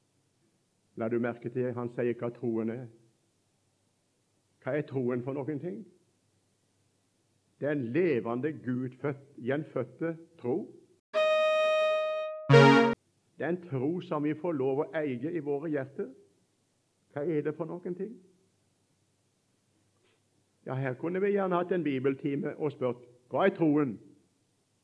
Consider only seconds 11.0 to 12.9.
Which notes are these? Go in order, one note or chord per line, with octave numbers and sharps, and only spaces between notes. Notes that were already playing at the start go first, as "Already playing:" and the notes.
D#5
C#3 A#3 A#4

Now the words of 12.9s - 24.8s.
Det er en tro som vi får lov å eie i våre hjerter. Hva er det for noen ting? Ja, Her kunne vi gjerne hatt en bibeltime og spurt hva er troen?